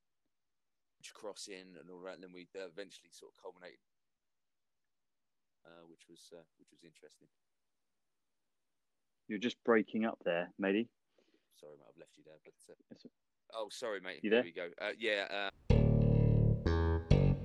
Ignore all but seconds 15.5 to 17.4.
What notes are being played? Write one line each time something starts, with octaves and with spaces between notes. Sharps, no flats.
D1
E2
F#1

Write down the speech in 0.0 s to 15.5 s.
crossing and all that, and then we eventually sort of culminated, uh, which was uh, which was interesting. You're just breaking up there, matey. Sorry, mate, I've left you there, but uh, oh, sorry, mate. You there? we go. yeah.